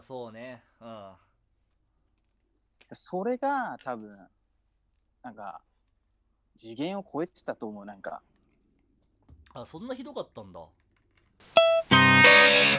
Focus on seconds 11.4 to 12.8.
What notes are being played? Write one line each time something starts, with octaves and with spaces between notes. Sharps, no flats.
E5
G2 C3 D#4 C6
C#2 B4 C#5 D5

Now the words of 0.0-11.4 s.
うんそうね。うんそれが多分、なんか、次元を超えてたと思う、なんか。あそんなひどかったんだ。